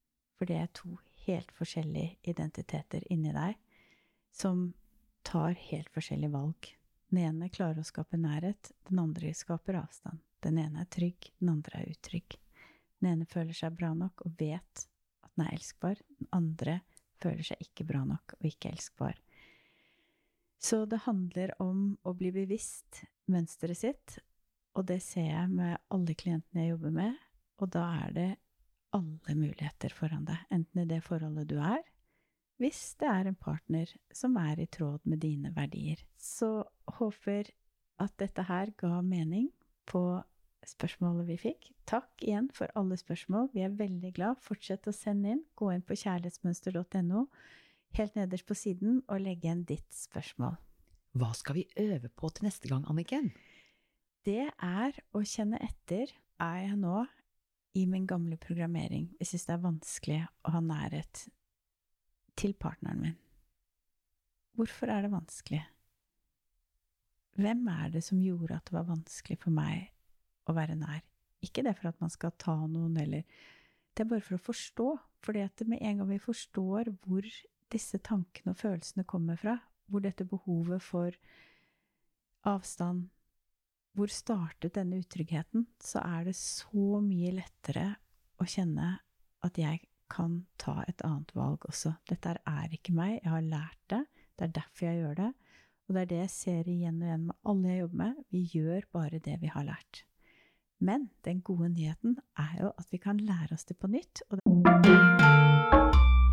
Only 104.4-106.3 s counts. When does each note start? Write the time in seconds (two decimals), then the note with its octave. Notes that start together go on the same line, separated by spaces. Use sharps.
104.46 F3
104.65 F3 E4 D5 F5
104.84 F#3 G#3 A#3 F4
105.19 D3 A#3 A4
105.72 G#1 D#4 C#5 G#5
105.93 B1 D6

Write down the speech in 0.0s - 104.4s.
For det er to helt forskjellige identiteter inni deg som tar helt forskjellige valg. Den ene klarer å skape nærhet, den andre skaper avstand. Den ene er trygg, den andre er utrygg. Den ene føler seg bra nok og vet at den er elskbar. Den andre føler seg ikke bra nok og ikke elskbar. Så det handler om å bli bevisst mønsteret sitt, og det ser jeg med alle klientene jeg jobber med, og da er det alle muligheter foran deg, enten i det forholdet du er, hvis det er en partner som er i tråd med dine verdier. Så håper at dette her ga mening på spørsmålet vi fikk. Takk igjen for alle spørsmål. Vi er veldig glad. Fortsett å sende inn. Gå inn på kjærlighetsmønster.no, helt nederst på siden, og legge igjen ditt spørsmål. Hva skal vi øve på til neste gang, Anniken? Det er å kjenne etter. Er jeg nå i min gamle programmering? Jeg syns det er vanskelig å ha nærhet til partneren min. Hvorfor er det vanskelig? Hvem er det som gjorde at det var vanskelig for meg å være nær? Ikke det for at man skal ta noen, eller Det er bare for å forstå. For med en gang vi forstår hvor disse tankene og følelsene kommer fra, hvor dette behovet for avstand Hvor startet denne utryggheten? Så er det så mye lettere å kjenne at jeg kan ta et annet valg også. Dette er ikke meg, jeg har lært det, det er derfor jeg gjør det. Og det er det jeg ser igjen og igjen med alle jeg jobber med, vi gjør bare det vi har lært. Men den gode nyheten er jo at vi kan lære oss det på nytt, og